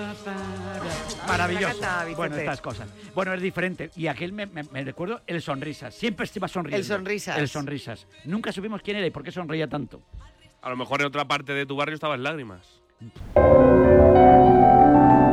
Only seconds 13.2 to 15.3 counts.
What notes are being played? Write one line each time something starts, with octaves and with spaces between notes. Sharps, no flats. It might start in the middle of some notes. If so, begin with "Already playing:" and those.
D2 C5
C3
B4
F#3
D2 D5
D2 E5
C3 F#5
C2
B2 G5
F#5
A3
D4 G5
C2 A5
B2 A5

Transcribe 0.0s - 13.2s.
pa, Maravilloso. encanta. Bueno, estas cosas. Bueno, es diferente. Y aquel me, me- me recuerdo el sonrisas. Siempre estaba sonriendo. El sonrisas. El sonrisas. Nunca supimos quién era y por qué sonreía tanto. A lo mejor en otra parte de tu barrio estabas lágrimas.